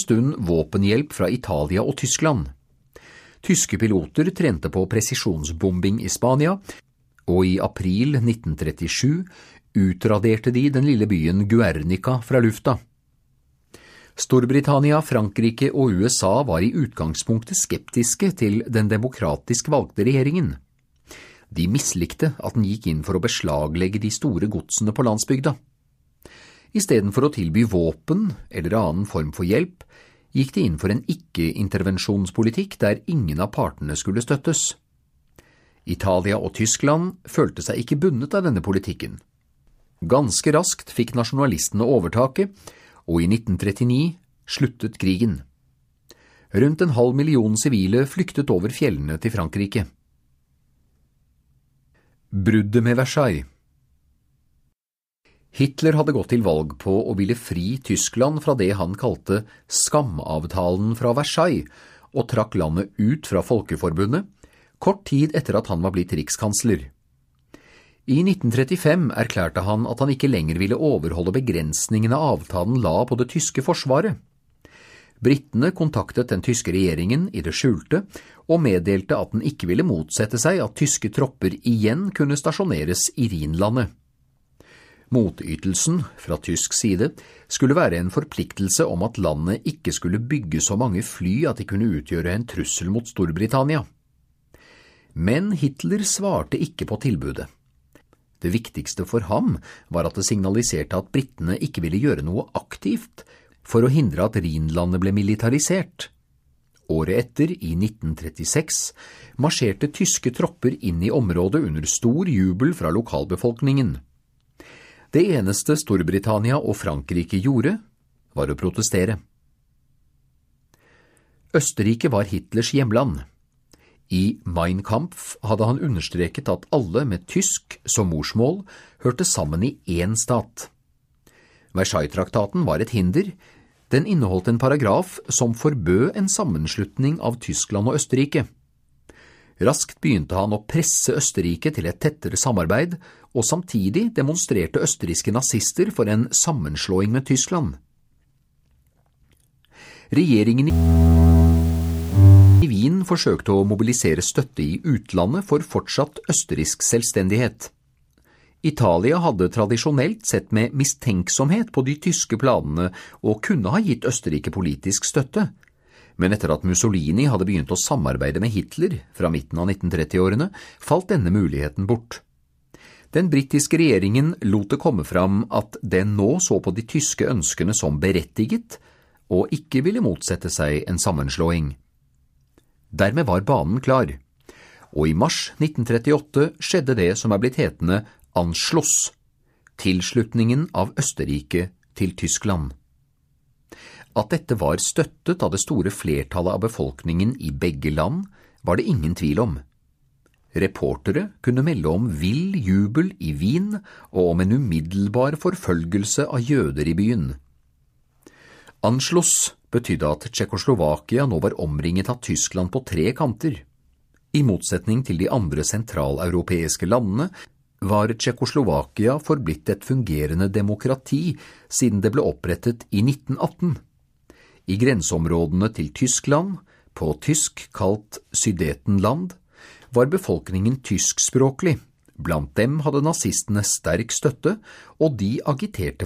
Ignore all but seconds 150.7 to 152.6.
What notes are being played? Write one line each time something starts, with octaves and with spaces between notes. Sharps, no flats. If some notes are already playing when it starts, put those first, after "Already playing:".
Already playing: E2
G2